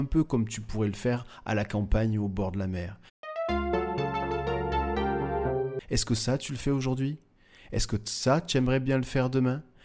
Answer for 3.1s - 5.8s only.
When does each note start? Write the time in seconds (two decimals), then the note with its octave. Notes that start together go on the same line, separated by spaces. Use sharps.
3.23 D#5
3.36 E5
3.48 C#2 F4 F5
3.73 F#3 A4 A5
3.98 C#3 A4 A5
4.14 A4 A5
4.22 C#3
4.31 A4 A5
4.47 F#3 A#4 A#5
4.71 C#2 A4 A5
4.96 C#2 G4 G5
5.21 C#3
5.45 C3